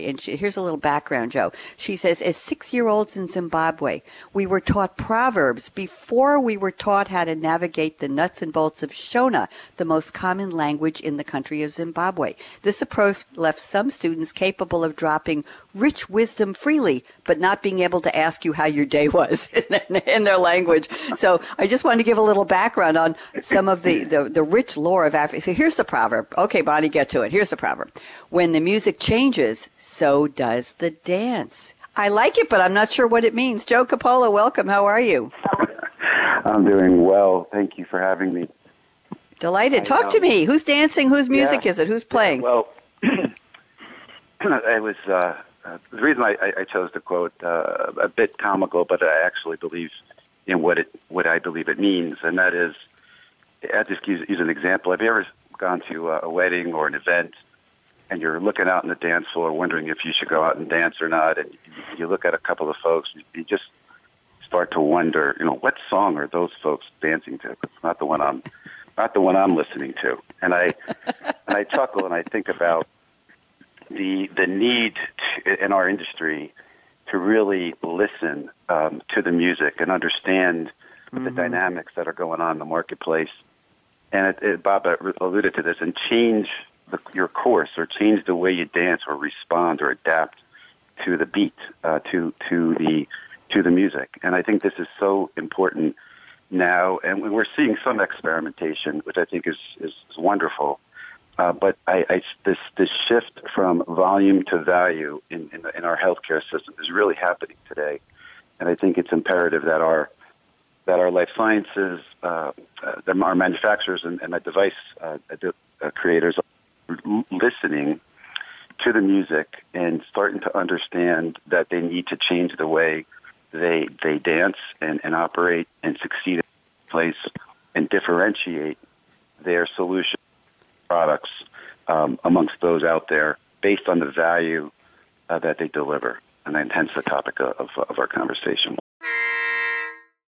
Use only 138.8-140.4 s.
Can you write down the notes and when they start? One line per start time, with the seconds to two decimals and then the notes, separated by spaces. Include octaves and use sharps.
139.03 E4 A#4 C6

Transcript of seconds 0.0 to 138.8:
And she, here's a little background, Joe. She says, as six-year-olds in Zimbabwe, we were taught proverbs before we were taught how to navigate navigate the nuts and bolts of Shona, the most common language in the country of Zimbabwe. This approach left some students capable of dropping rich wisdom freely, but not being able to ask you how your day was in their language. So I just wanted to give a little background on some of the, the, the rich lore of Africa. So here's the proverb. Okay, Bonnie, get to it. Here's the proverb. When the music changes, so does the dance. I like it, but I'm not sure what it means. Joe Coppola, welcome. How are you? I'm doing well. Thank you for having me. Delighted. Talk to me. Who's dancing? Whose music Yeah. is it? Who's playing? Well, it was uh, uh, the reason I, I- I chose the quote uh, a bit comical, but I actually believe in what it what I believe it means, and that is, I'll just use, use an example. Have you ever gone to a, a wedding or an event, and you're looking out on the dance floor, wondering if you should go out and dance or not, and you look at a couple of folks, you just start to wonder, you know, what song are those folks dancing to? It's not the one I'm not the one I'm listening to. And I and I chuckle and I think about the the need to, in our industry to really listen um, to the music and understand the dynamics that are going on in the marketplace. And it, it, Bob alluded to this, and change the, your course or change the way you dance or respond or adapt to the beat, uh, to to the to the music. And I think this is so important now, and we're seeing some experimentation, which I think is is, wonderful. Uh, but I, I, this this shift from volume to value in, in, in our healthcare system is really happening today, and I think it's imperative that our that our life sciences, uh, uh, our manufacturers, and, and device uh, uh, creators are listening to the music and starting to understand that they need to change the way they they dance and, and operate and succeed in place and differentiate their solution products um, amongst those out there based on the value uh, that they deliver. And hence the topic of, of our conversation.